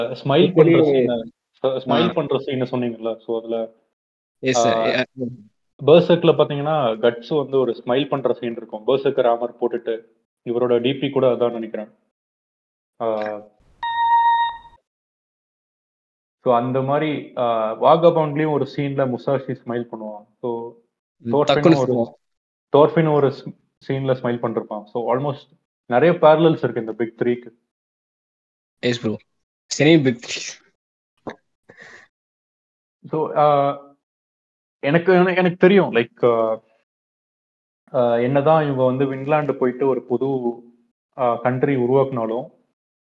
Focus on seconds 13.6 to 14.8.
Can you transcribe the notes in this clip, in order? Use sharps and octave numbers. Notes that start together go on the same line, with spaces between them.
A#5